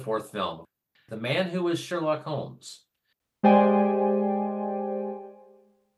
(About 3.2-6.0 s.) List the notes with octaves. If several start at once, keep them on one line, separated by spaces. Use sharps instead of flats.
G#3 G4 C5 D5 G5 G#5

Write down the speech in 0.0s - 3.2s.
fourth film. The Man Who Was Sherlock Holmes.